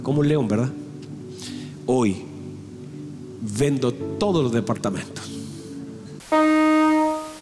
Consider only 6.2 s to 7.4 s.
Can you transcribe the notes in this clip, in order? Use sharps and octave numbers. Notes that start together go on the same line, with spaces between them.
D#4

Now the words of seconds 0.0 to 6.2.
Como un león, ¿verdad? Hoy vendo todos los departamentos.